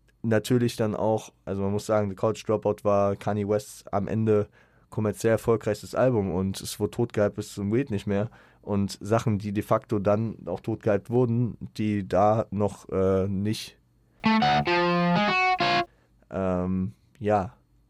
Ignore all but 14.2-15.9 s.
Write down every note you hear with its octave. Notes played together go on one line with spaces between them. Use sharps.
A3
D2 F#5
F3
G#3
F#4
F4 C#5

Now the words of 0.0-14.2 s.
natürlich dann auch, also man muss sagen, The College Dropout war Kanye West am Ende kommerziell erfolgreichstes Album und es wurde totgehypt bis zum Weed nicht mehr. Und Sachen, die de facto dann auch totgehypt wurden, die da noch äh, nicht,